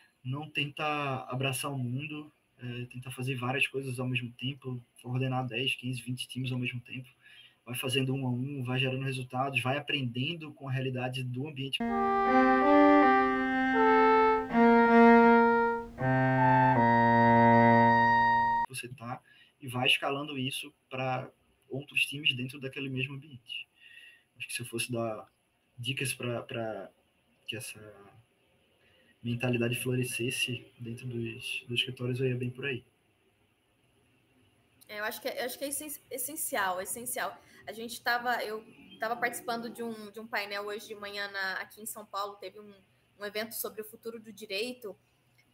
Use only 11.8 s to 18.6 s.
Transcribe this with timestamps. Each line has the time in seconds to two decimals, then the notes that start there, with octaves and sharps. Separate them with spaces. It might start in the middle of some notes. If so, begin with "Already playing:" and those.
Already playing: A#3
11.89 G4
12.27 C4
12.65 D4
13.02 C4
13.76 A4
14.51 A#3 A#4
14.88 A#3
16.01 C3
16.38 A5
16.75 A#2 A#5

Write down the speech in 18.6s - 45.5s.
que você está e vai escalando isso para outros times dentro daquele mesmo ambiente. Acho que se eu fosse dar dicas para que essa mentalidade florescesse dentro dos, dos escritórios, eu ia bem por aí. Eu acho que, eu acho que é essencial, é essencial. A gente estava, eu estava participando de um, de um painel hoje de manhã na, aqui em São Paulo, teve um, um evento sobre o futuro do direito,